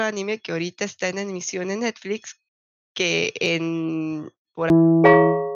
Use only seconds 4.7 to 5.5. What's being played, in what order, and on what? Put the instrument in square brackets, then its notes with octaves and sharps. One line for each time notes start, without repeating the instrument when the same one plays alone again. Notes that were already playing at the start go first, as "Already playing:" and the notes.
Already playing: [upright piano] E3
[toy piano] G#4 C#5 F5 A#5 C#6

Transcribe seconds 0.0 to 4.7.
anime que ahorita está en emisión en Netflix, que en por